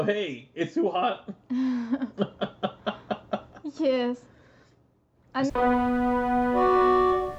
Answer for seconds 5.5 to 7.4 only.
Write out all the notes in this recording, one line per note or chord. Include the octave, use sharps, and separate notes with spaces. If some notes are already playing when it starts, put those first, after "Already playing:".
B3
F#4 D5